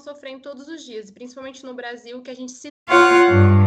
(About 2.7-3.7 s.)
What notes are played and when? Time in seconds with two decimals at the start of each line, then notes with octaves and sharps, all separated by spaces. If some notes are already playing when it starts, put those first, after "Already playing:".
2.90 F4 C#5 F5 F#5
3.30 G2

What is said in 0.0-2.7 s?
sofrendo todos os dias, principalmente no Brasil, que a gente se